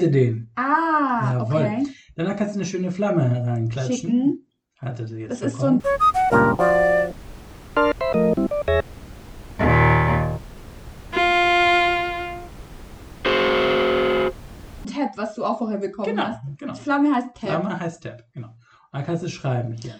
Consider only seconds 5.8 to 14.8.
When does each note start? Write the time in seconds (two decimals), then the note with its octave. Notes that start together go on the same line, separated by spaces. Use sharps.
5.84 C#5
6.00 D#6
6.14 F#5
6.31 C#2 G2 A#2 A#4
6.59 F3 F#4 D5
7.77 D4 A#4 D5 A5 C6 F6
8.01 C5 E5 B5 C6
8.14 F3 A3 A#4 D#5
8.37 G3 C4 E4
8.51 D5
8.68 E2 G#4 C#5 E5 G#5 A#6
9.59 D#2 A#2
11.14 F4
13.26 F#4 G#4 C5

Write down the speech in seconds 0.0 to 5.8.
du den. Ah, Jawohl. okay. Danach kannst du eine schöne Flamme reinklatschen. Schicken. Hatte sie jetzt das bekommen.